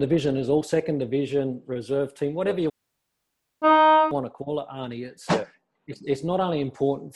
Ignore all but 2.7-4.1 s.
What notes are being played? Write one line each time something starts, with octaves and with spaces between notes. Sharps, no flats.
D#4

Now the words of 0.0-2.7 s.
division is all second division reserve team, whatever you